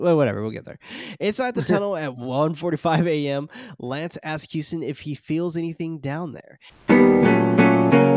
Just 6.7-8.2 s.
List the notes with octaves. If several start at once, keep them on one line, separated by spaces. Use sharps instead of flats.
D#2 D#3 G3 B3
A#2 F#3 A3 C#4
A#2 F#3 A3 C#4
C#3 F#3 A#3 C#4